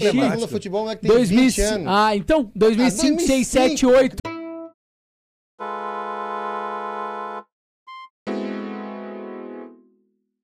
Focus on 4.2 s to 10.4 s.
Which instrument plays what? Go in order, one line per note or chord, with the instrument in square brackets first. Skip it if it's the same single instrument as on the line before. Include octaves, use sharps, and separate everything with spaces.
[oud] E4
[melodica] G#3 F4 A4 B4
C6
[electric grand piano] G#3 B3 C4 E4 F#4 A4